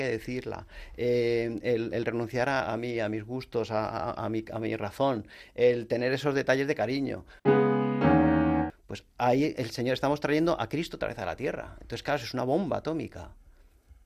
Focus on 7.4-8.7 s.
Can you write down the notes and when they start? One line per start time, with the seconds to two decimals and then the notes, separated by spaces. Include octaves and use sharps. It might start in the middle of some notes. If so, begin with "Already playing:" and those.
7.45 C#3 G#3 B3
8.01 E2 D#3 A#3 C#4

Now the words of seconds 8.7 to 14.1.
pues ahí el Señor estamos trayendo a Cristo otra vez a la tierra entonces claro eso es una bomba atómica